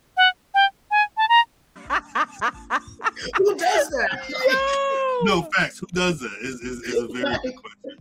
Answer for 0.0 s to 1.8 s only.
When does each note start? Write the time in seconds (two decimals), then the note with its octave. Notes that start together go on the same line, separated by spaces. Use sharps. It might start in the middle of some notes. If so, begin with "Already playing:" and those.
0.17 F#5
0.54 G5
0.91 G#5
1.17 A5
1.29 A#5